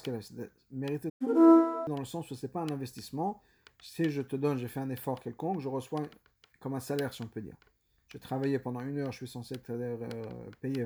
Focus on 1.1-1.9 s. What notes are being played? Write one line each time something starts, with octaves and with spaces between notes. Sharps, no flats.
C4
A#4
E4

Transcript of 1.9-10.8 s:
dans le sens où ce n'est pas un investissement. Si je te donne, j'ai fait un effort quelconque, je reçois comme un salaire, si on peut dire. J'ai travaillé pendant une heure, je suis censé euh, payer